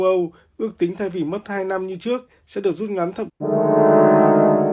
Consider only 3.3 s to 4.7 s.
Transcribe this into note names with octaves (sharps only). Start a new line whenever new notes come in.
D3 D#3 F#3 G#3 A3